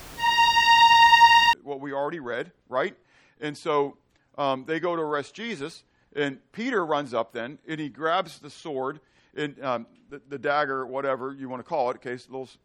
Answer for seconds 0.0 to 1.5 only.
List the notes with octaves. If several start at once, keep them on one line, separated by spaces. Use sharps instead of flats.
A#5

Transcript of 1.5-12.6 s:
what we already read, right? And so um, they go to arrest Jesus, and Peter runs up then, and he grabs the sword, and um, the, the, dagger, whatever you want to call it, okay, a little